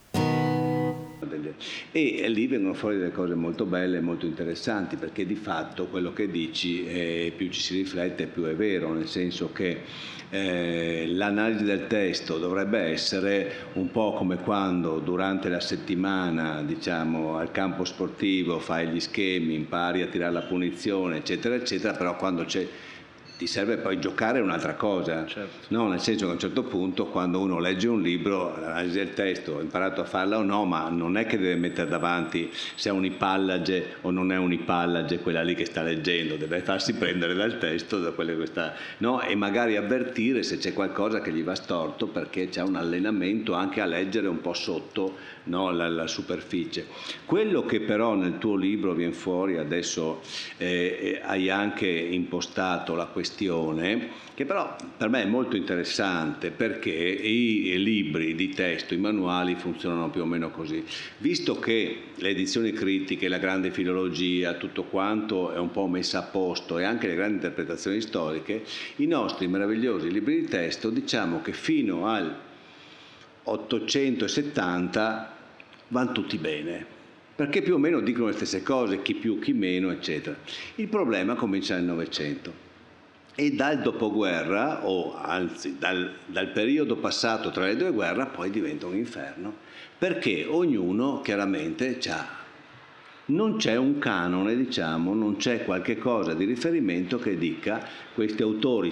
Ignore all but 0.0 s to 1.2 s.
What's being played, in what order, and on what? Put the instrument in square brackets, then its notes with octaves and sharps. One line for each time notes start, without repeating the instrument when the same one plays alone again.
[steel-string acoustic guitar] B2 D#3 B3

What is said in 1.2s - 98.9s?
Delle... E, e, lì vengono fuori delle cose molto belle e molto interessanti, perché di fatto quello che dici, eh, più ci si riflette, più è vero, nel senso che eh, l'analisi del testo dovrebbe essere un po' come quando durante la settimana diciamo, al campo sportivo fai gli schemi, impari a tirare la punizione, eccetera, eccetera, però quando c'è ti serve poi giocare un'altra cosa, certo. no? nel senso che a un certo punto quando uno legge un libro, l'analisi del testo, ha imparato a farla o no, ma non è che deve mettere davanti se è un'ipallage o non è un'ipallage quella lì che sta leggendo, deve farsi prendere dal testo da quelle che sta, no? e magari avvertire se c'è qualcosa che gli va storto perché c'è un allenamento anche a leggere un po' sotto no? la, la, superficie. Quello che però nel tuo libro viene fuori, adesso eh, eh hai anche impostato la questione, questione che però per me è molto interessante perché i libri di testo, i manuali funzionano più o meno così. Visto che le edizioni critiche, la grande filologia, tutto quanto è un po' messa a posto e anche le grandi interpretazioni storiche, i nostri meravigliosi libri di testo diciamo che fino al 870 vanno tutti bene perché più o meno dicono le stesse cose, chi più, chi meno, eccetera. Il problema comincia nel Novecento e dal dopoguerra, o anzi dal, dal, periodo passato tra le due guerre, poi diventa un inferno, perché ognuno chiaramente ha... Non c'è un canone, diciamo, non c'è qualche cosa di riferimento che dica questi autori